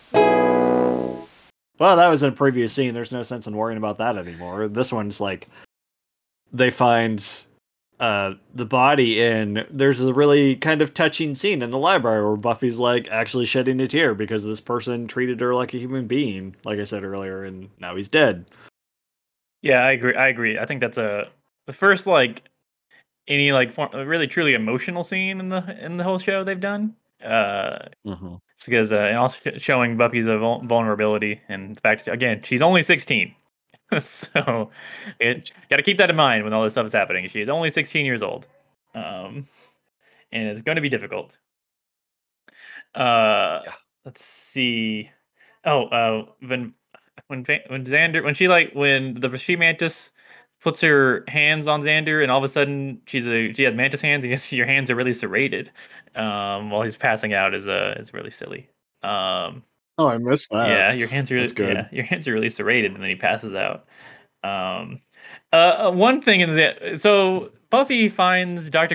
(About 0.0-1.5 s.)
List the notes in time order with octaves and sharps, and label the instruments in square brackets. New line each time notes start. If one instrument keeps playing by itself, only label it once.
[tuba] B1 [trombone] B3 [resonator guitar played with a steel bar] E4 G#4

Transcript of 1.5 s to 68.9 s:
"Well, that was in a previous scene. There's no sense in worrying about that anymore." This one's like, they find uh the body and there's a really kind of touching scene in the library where Buffy's like actually shedding a tear because this person treated her like a human being, like I said earlier, and now he's dead. Yeah, I agree. I agree. I think that's a the first like any like form, really truly emotional scene in the in the whole show they've done. Uh, Mm-hmm. it's because uh, and also showing Buffy's vulnerability and the fact again she's only sixteen, so it got to keep that in mind when all this stuff is happening. She is only sixteen years old, um, and it's going to be difficult. Uh, let's see. Oh, uh, when when when Xander when she like when the she mantis puts her hands on Xander and all of a sudden she's a she has mantis hands and you see your hands are really serrated um while he's passing out is uh is really silly. Um Oh, I missed that. yeah, your hands are really, good. yeah, your hands are really serrated and then he passes out. Um uh, uh, one thing in the so Buffy finds Dr.